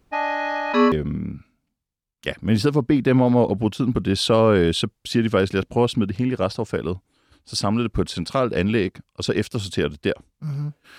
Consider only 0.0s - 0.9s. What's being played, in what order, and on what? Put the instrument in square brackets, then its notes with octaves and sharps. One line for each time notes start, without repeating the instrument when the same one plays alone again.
[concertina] D4 D#5 G#5
[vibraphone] B3 G#4 C#6 [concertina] D5 B5 E6